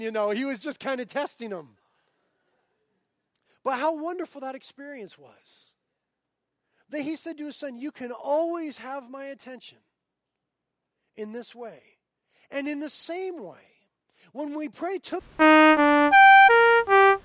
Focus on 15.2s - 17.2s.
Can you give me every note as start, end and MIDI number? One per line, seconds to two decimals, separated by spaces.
15.40 15.72 63
15.78 16.07 62
16.13 16.49 79
16.49 16.79 70
16.89 17.11 67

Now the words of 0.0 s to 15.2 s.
you know. He was just kind of testing them. But how wonderful that experience was. That he said to his son, You can always have my attention in this way. And in the same way, when we pray to